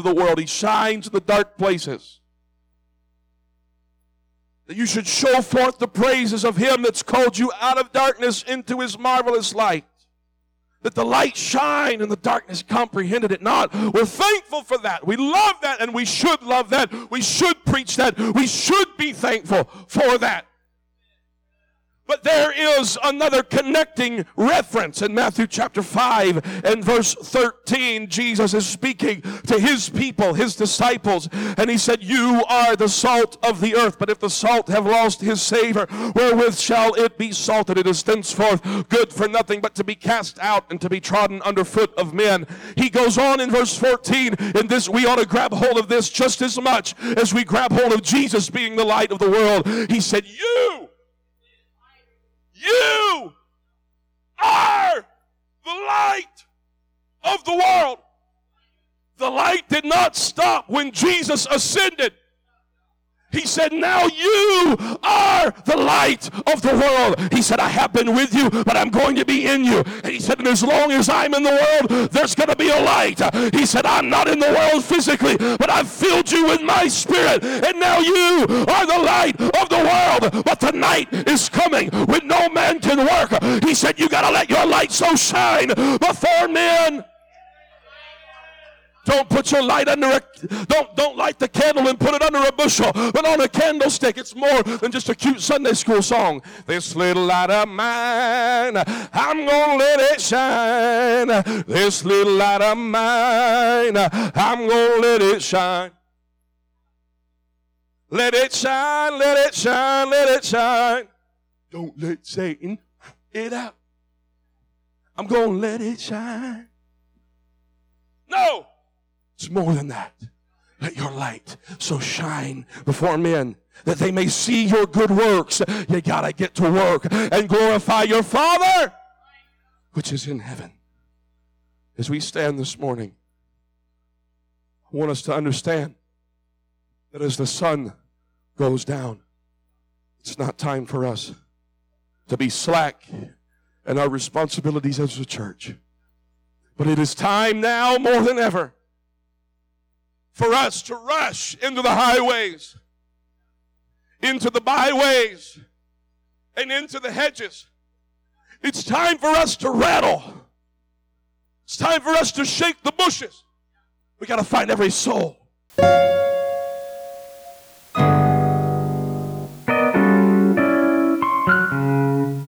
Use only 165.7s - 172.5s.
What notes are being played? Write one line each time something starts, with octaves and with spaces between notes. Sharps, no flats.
C#5 F5
G1 G#3 B3 E5 D#6
B3 A#4 D5 D#5
G3 C#4 F4 F#4 A4
C#4 E4 D5
C6 C#6
F#3 F6 F#6
C#3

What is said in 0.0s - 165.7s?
the world. He shines in the dark places. That you should show forth the praises of Him that's called you out of darkness into His marvelous light. That the light shine and the darkness comprehended it not. We're thankful for that. We love that and we should love that. We should preach that. We should be thankful for that. But there is another connecting reference in Matthew chapter 5 and verse 13. Jesus is speaking to his people, his disciples, and he said, You are the salt of the earth, but if the salt have lost his savor, wherewith shall it be salted? It is thenceforth good for nothing but to be cast out and to be trodden under foot of men. He goes on in verse 14, in this we ought to grab hold of this just as much as we grab hold of Jesus being the light of the world. He said, You you are the light of the world. The light did not stop when Jesus ascended. He said, Now you are the light of the world. He said, I have been with you, but I'm going to be in you. And he said, And as long as I'm in the world, there's going to be a light. He said, I'm not in the world physically, but I've filled you with my spirit. And now you are the light of the world. But the night is coming when no man can work. He said, You got to let your light so shine before men. Don't put your light under a, don't, don't light the candle and put it under a bushel, but on a candlestick. It's more than just a cute Sunday school song. This little light of mine, I'm gonna let it shine. This little light of mine, I'm gonna let it shine. Let it shine, let it shine, let it shine. Don't let Satan it out. I'm gonna let it shine. No! It's more than that. Let your light so shine before men that they may see your good works. You gotta get to work and glorify your Father which is in heaven. As we stand this morning, I want us to understand that as the sun goes down, it's not time for us to be slack in our responsibilities as a church. But it is time now more than ever for us to rush into the highways, into the byways, and into the hedges. It's time for us to rattle. It's time for us to shake the bushes. We got to find every soul.